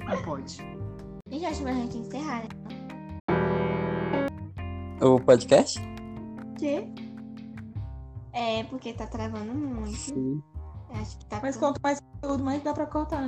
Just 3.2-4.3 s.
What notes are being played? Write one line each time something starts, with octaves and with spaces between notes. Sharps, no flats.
E1 E2 B2 G3
C#4